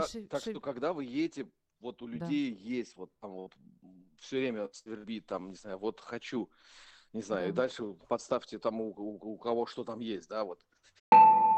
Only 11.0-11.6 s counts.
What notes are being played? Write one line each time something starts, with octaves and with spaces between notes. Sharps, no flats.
A5